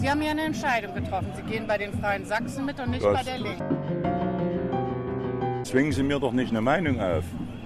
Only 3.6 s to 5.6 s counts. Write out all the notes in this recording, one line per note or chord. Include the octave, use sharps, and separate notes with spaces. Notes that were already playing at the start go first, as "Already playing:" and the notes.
Already playing: G1 D#5
D3
F3
B1 F5
B1
F3
C2
B2 G5
B2
C2
B2
B2 G5